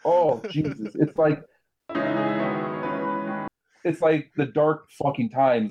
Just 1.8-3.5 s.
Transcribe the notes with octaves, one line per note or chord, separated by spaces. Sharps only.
E4
C#3 E3 G#3 C#4 D#4
E4
G#4
E5
D#3 F#3 B3 C#5
C#5
E3 G#3 C#4 B4
D#3 G#3 C#4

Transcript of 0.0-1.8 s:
Oh, Jesus. It's like